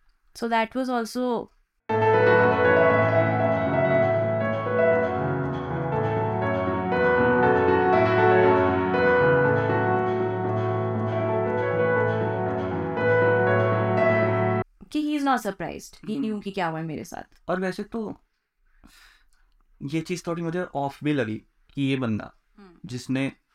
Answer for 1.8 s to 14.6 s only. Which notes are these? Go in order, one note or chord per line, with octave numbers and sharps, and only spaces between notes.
A2 A4
A4
F#3 B4
F#4
F#2 A4
B4
E3 C#5
E5
A2 E5
E5
E3 F#5
F#2 E5
F#5
C#3 F#3
E5
F#5
A2 E5
E3
A2 C#5
F#3 B4
E5
F#2 F#4
C#3 E3
E2
C#3 E3
A2 A4
F#3
F#2 C#5
F#3
E2 B4
B2 F#3
F#2 A4
F#3 F#4
A2 E4
F#4
F#3 A4
C#5
F#2
F#3
E2 B4
C#3 E3
A2 A4
F#3 F#4
A2
F#3
A2 F#4
E3
A2 F#4
E4
F#3
A4
A2 B4
C#5
E3
B4
A2 A4
F#3
F#2
E3
A2 B4
F#3
A2 C#5
F#3
A2 E5
F#3